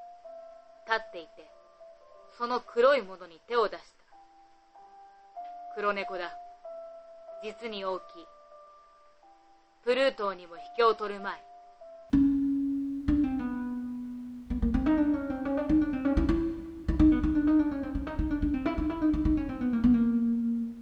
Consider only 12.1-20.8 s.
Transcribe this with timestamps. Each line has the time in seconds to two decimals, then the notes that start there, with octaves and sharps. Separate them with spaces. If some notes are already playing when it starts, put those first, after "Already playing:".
12.13 C#4
13.08 D4
13.24 C4
13.39 B3
14.50 B3
14.62 A#3
14.74 C4
14.86 D#4
14.97 D4
15.14 C#4
15.30 C4
15.45 C#4
15.57 D4
15.69 D#4
15.81 D4
15.93 C4
16.05 C#4
16.17 E4
16.29 E4
16.88 E4
16.99 D#4
17.12 B3
17.23 D#4
17.35 D4
17.47 D#4
17.59 D4
17.71 C#4
17.83 C4
17.95 C#4
18.07 D#4
18.19 D#4
18.30 D4
18.42 D4
18.54 C4
18.66 E4
18.78 D#4
18.90 E4
19.02 D#4
19.13 D#4
19.25 D#4
19.37 C#4
19.49 C4
19.61 B3
19.73 A#3
19.84 B3
19.94 A#3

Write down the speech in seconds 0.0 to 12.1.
立っていて、その黒いものに手を出した。黒猫だ。実に大きい。プルートーにも引けを取るまい。